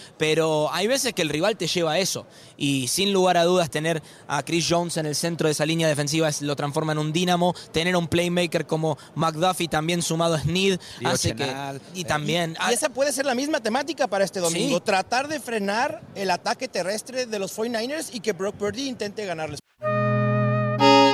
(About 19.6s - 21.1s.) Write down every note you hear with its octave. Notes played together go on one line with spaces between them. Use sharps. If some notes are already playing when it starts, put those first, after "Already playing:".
B2 G#3 D#5
C#4 G#4 A#5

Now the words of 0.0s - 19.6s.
Pero hay veces que el rival te lleva a eso. Y sin lugar a dudas, tener a Chris Jones en el centro de esa línea defensiva es- lo transforma en un dínamo. Tener a un playmaker como McDuffie también sumado a Snead Dio hace que. Y también. Y esa puede ser la misma temática para este domingo. Sí. Tratar de frenar el ataque terrestre de los 49ers y que Brock Purdy intente ganarles